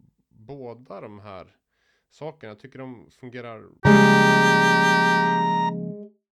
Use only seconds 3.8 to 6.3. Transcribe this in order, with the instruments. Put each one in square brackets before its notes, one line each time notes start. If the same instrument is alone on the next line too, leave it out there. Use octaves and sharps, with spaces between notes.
[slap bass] C#3 F3 A#3 [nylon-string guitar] G3 G#3 [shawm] G4 [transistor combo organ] A#5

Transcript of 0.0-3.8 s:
båda de här sakerna. Jag tycker de fungerar